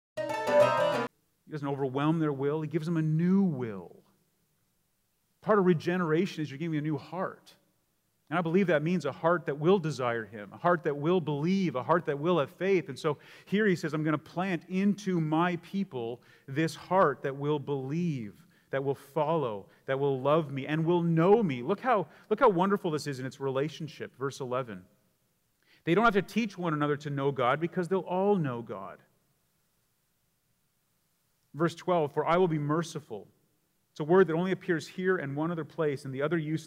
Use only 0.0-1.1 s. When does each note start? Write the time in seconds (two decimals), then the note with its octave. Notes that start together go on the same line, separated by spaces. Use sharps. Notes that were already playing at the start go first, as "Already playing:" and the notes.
0.17 D#4
0.29 A4 A5
0.47 G3 B3 D4 A4
0.60 C5 D#5 E5 A#5
0.77 E3 D4
0.92 A#3 B3 C#4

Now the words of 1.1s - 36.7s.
He doesn't overwhelm their will. He gives them a new will. Part of regeneration is you're giving a new heart. And I believe that means a heart that will desire Him, a heart that will believe, a heart that will have faith. And so here he says, I'm going to plant into my people this heart that will believe, that will follow, that will love me, and will know me. Look how, look how wonderful this is in its relationship. Verse 11. They don't have to teach one another to know God because they'll all know God. Verse 12 For I will be merciful. It's a word that only appears here and one other place, and the other use